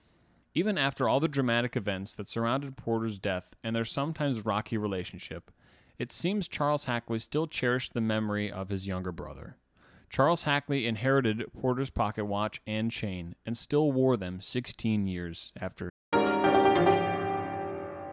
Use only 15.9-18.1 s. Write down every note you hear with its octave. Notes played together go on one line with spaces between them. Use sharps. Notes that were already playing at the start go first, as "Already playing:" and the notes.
G#1 G#2 G3 C#4 A#4
G#1 G#2 G3 C#4 G4
G4
G4
G#1 G#2 F3 F4
G4